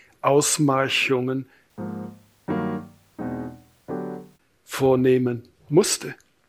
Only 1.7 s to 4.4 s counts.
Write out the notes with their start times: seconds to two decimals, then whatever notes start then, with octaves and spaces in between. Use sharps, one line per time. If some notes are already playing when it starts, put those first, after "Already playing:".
1.78 G#2 F3 A#3
2.48 G2 D#3 F#3 A#3
3.18 E2 B2 G#3 C4 D#4
3.88 D3 F#3 B3 D4 G4